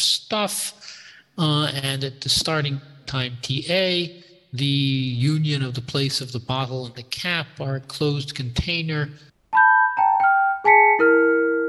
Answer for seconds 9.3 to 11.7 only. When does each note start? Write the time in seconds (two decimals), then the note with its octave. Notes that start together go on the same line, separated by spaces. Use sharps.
9.53 A5 B5 G6
9.97 G5 A5 A#5
10.20 G5 F6
10.64 G#4 G#5 A5 B6 C#7
10.99 E4 A#4 F6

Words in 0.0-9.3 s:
stuff. Uh, and at the starting time TA, the union of the place of the bottle and the cap are a closed container